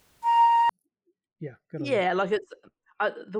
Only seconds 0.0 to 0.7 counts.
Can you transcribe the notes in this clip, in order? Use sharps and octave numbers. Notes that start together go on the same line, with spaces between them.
A#5